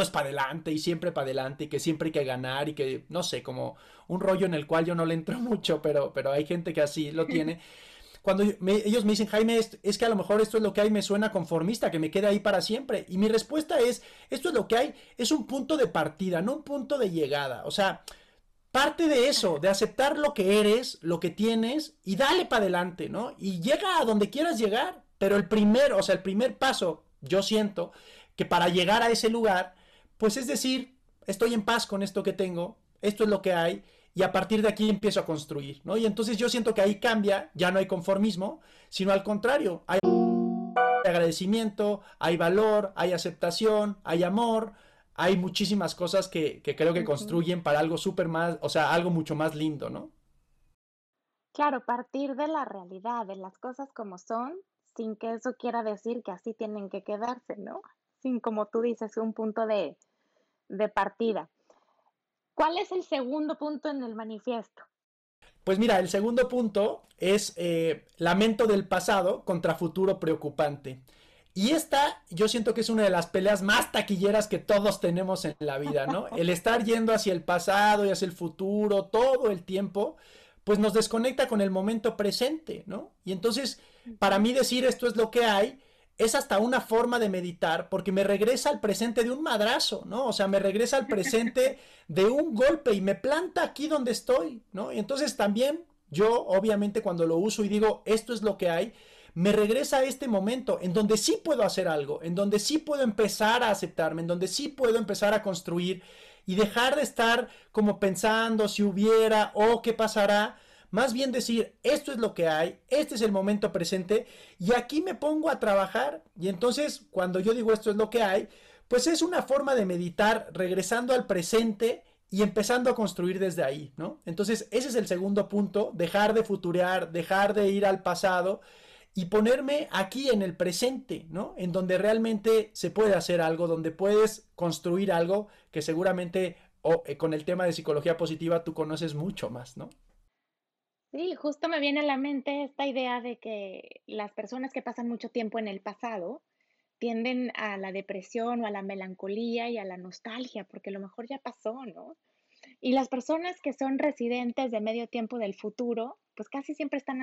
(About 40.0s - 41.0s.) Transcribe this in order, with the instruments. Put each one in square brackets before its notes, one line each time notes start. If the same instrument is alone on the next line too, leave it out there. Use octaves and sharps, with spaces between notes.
[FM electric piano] F#3 A#3 F4 F#4
B4 E5 F#5 D6 F#6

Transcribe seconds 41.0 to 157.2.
agradecimiento, hay valor, hay aceptación, hay amor, hay muchísimas cosas que, creo que construyen para algo súper más, o sea, algo mucho más lindo, ¿no? Claro, partir de la realidad, de las cosas como son, sin que eso quiera decir que así tienen que quedarse, ¿no? Sin, como tú dices, un punto de, de partida. ¿Cuál es el segundo punto en el manifiesto? Pues mira, el segundo punto es eh, lamento del pasado contra futuro preocupante. Y esta yo siento que es una de las peleas más taquilleras que todos tenemos en la vida, ¿no? El estar yendo hacia el pasado y hacia el futuro todo el tiempo, pues nos desconecta con el momento presente, ¿no? Y entonces, para mí decir esto es lo que hay, es hasta una forma de meditar porque me regresa al presente de un madrazo, ¿no? O sea, me regresa al presente de un golpe y me planta aquí donde estoy, ¿no? Y entonces también yo obviamente cuando lo uso y digo esto es lo que hay, me regresa a este momento en donde sí puedo hacer algo, en donde sí puedo empezar a aceptarme, en donde sí puedo empezar a construir y dejar de estar como pensando si hubiera o qué pasará, más bien decir, esto es lo que hay, este es el momento presente y aquí me pongo a trabajar y entonces cuando yo digo esto es lo que hay, pues es una forma de meditar regresando al presente y empezando a construir desde ahí, ¿no? Entonces ese es el segundo punto, dejar de futurear, dejar de ir al pasado y ponerme aquí en el presente, ¿no? En donde realmente se puede hacer algo, donde puedes construir algo que seguramente o, eh, con el tema de psicología positiva tú conoces mucho más, ¿no? Sí, justo me viene a la mente esta idea de que las personas que pasan mucho tiempo en el pasado tienden a la depresión o a la melancolía y a la nostalgia, porque lo mejor ya pasó, ¿no? Y las personas que son residentes de medio tiempo del futuro, pues casi siempre están